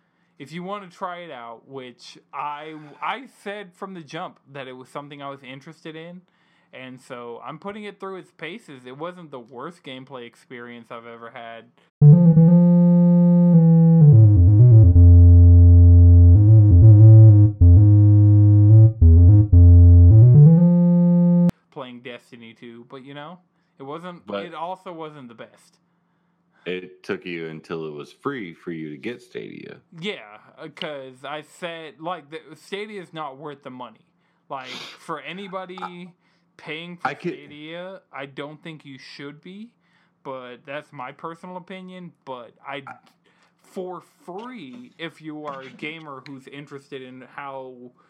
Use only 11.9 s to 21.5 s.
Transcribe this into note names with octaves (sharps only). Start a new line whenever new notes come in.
D3
F3
E3
E3
F3
E3
D3
A2
G#2
F2
G#2
B2
A2
F2
F2
G#2
A2
G#2
F2
A2
G#2
A2
G#2
F2
G#2
A2
E2
F2
G#2
F2
A2
B2
D3
E3
F3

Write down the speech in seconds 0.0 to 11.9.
if you want to try it out, which I I said from the jump that it was something I was interested in, and so I'm putting it through its paces. It wasn't the worst gameplay experience I've ever had